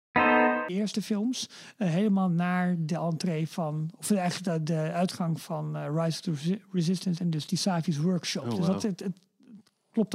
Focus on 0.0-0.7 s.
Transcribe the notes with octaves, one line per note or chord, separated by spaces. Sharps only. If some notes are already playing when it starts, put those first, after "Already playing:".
B3 D#4 A4 C5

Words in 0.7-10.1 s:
eerste films. Uh, helemaal naar de entree van. Of eigenlijk de, de uitgang van Rise of the Resistance. En dus die Savi's workshop. Oh, dus dat het, het klopt